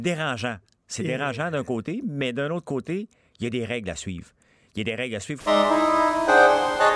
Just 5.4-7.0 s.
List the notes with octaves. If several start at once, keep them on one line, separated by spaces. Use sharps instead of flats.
G#3 D#4 D5 E5 A#5 C6
D#4 E4
D4 G#4 C5 F#5 G5
C6
G#4 C#5 D#5 A5 F#6